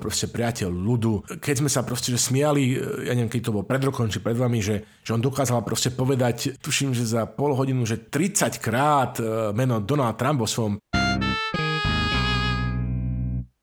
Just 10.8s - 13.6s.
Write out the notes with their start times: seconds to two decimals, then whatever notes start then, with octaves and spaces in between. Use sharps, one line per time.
10.94 C2 G#2 F5
11.21 A4
11.54 D#3 F3 G#4
11.84 G#1 D#2
12.11 B1 C3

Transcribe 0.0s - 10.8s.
proste priateľ ľudu. Keď sme sa proste že smiali, ja neviem, keď to bol pred rokom či pred vami, že, že on dokázal proste povedať, tuším, že za pol hodinu, že 30 krát e, meno Donald Trump vo svojom